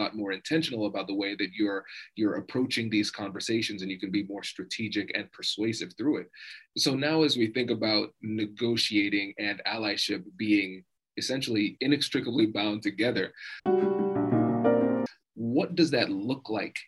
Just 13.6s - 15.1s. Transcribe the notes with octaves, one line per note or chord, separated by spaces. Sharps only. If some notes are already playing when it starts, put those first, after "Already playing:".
G3 F#4
G3
G3
A#1
A#2 D#4
A#2
C4 A#4 D5
C4